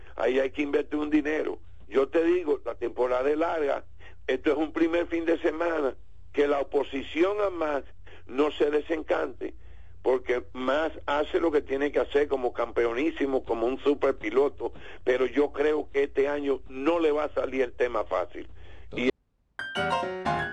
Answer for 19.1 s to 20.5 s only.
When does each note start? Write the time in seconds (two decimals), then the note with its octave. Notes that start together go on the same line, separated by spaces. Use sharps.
19.59 G6
19.75 E2 G3 F#5 F6 F#7
19.89 C5 F5 A#5 F6
20.03 F#3
20.25 D1 D#2 F4 G#5 C6
20.39 F#6 G#6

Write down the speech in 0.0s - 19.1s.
Ahí hay que invertir un dinero. Yo te digo, la temporada es larga. Esto es un primer fin de semana. Que la oposición a Max no se desencante porque más hace lo que tiene que hacer como campeonísimo, como un super piloto, pero yo creo que este año no le va a salir el tema fácil. Y